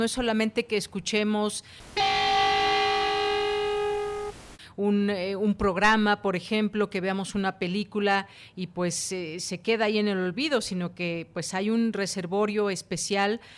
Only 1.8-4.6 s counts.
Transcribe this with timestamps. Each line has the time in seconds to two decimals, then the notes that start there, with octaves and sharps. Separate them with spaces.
1.97 G#4 G5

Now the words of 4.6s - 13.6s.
un, eh, un programa, por ejemplo, que veamos una película y pues eh, se queda ahí en el olvido, sino que pues hay un reservorio especial